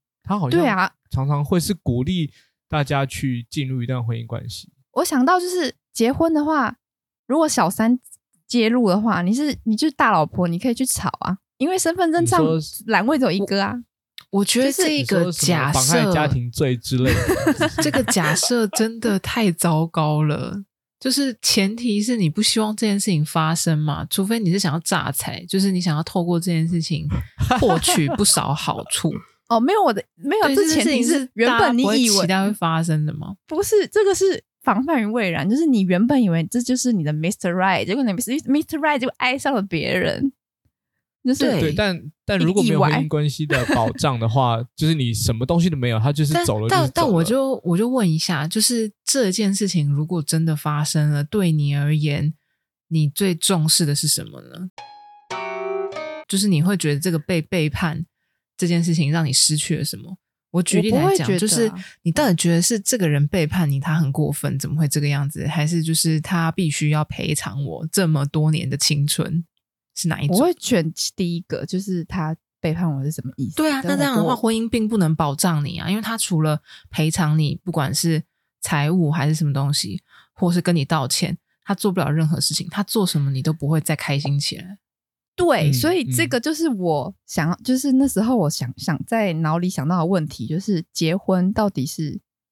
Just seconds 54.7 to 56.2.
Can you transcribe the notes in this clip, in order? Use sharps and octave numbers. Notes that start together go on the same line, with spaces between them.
G#5
F#3 F#4 G4 E5
D4 D#4